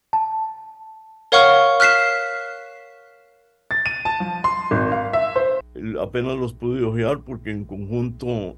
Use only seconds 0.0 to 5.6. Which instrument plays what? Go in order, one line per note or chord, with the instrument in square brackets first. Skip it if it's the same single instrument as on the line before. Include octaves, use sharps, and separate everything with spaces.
[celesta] A5
[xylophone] A#4 C#5 F5 F#5 C#6 F6
F6 F#6 B6 C7 E7
[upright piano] A6
D#7
A5
F3
C6
G#1
F5
E5
C5